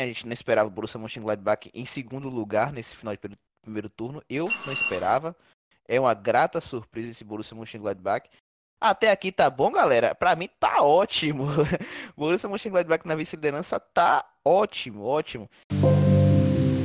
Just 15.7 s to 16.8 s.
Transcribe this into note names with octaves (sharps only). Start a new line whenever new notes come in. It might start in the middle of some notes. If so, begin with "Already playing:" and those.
Already playing: G2 D3
D3 C5
G2
C2
C2